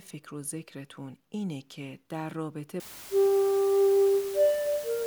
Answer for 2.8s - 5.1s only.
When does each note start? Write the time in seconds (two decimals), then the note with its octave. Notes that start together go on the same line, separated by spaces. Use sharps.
3.12 G4
4.36 D5
4.84 A#4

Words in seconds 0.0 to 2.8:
فکر و ذکرتون اینه که در رابطه